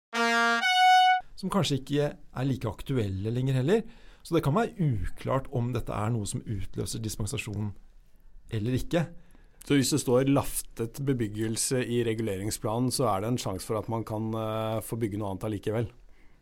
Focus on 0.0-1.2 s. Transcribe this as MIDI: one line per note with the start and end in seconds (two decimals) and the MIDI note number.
0.14 0.56 58
0.62 1.16 78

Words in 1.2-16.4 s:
som kanskje ikke er like aktuelle lenger heller. Så det kan være uklart om dette er noe som utløser dispensasjon eller ikke. Så hvis det står laftet bebyggelse i reguleringsplanen, så er det en sjanse for at man kan uh, få bygge noe annet allikevel?